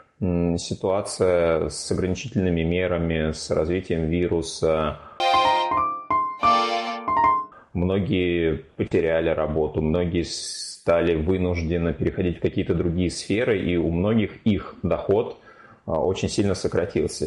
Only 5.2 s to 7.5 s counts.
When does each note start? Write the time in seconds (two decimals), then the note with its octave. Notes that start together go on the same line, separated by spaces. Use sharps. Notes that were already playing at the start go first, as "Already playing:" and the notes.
Already playing: F4 C5 D#5 G5
5.34 C6
5.45 A#5
5.71 C6
5.77 D6
6.10 C6
6.43 A#3 F4 A4 D5 G5 D6
7.08 C6
7.17 A#5
7.24 C6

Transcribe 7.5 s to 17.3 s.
Многие потеряли работу, многие стали вынуждены переходить в какие-то другие сферы, и у многих их доход очень сильно сократился.